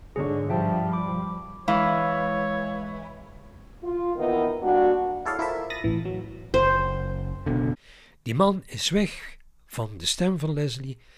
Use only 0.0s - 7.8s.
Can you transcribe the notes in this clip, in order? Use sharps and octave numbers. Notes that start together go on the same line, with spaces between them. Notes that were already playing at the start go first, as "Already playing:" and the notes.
G#2 D3 G#4 C#5 C#6
G2 F3 G3 E5 G5 A5
B5 D6
E3 G#3 C#5 F5
F4
D#3 E3 A#3 B3 D#4 E4
G3 A#3 D4 F#4
E4 G#4 A4 C#5 D5 F5
E4 F4 A4 A#4 C5 E5
B5 D#6 A6 A#6
A1 E3
F#3
F#1 C5
F#1 B2 D3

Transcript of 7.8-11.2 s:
Die man is weg van de stem van Leslie